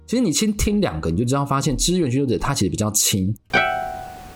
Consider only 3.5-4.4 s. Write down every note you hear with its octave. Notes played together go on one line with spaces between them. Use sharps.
E5 F#5 G5